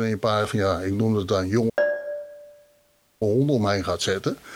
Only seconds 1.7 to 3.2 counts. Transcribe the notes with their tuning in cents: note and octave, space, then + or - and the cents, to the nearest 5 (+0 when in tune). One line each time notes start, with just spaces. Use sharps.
D5 -5